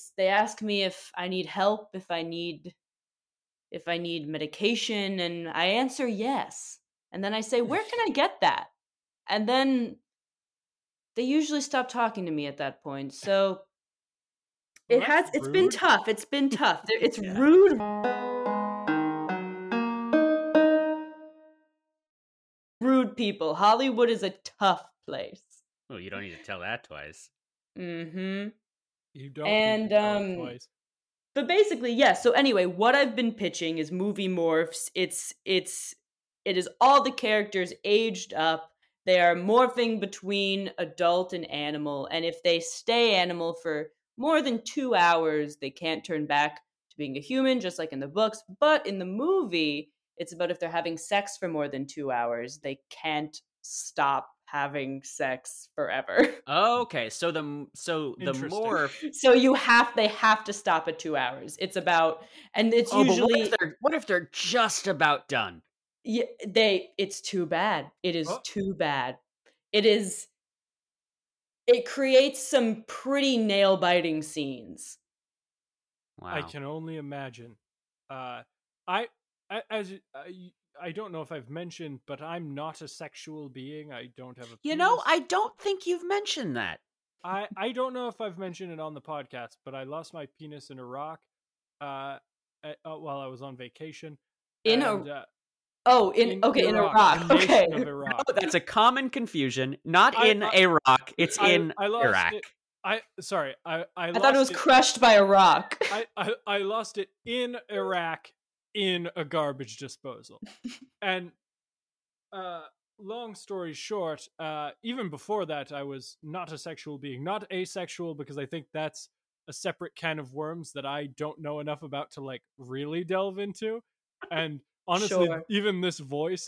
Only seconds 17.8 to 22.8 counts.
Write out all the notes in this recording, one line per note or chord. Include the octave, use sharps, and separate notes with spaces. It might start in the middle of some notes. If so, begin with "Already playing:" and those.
Already playing: G#3
B3
G#3
D#3
F#3
A#3
D#4
D#4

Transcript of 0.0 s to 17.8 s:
they ask me if I need help, if I need if I need medication, and I answer yes. And then I say, "Where can I get that?" And then they usually stop talking to me at that point. So Well, it has that's it's been rude. tough. It's been tough. It's Yeah. rude,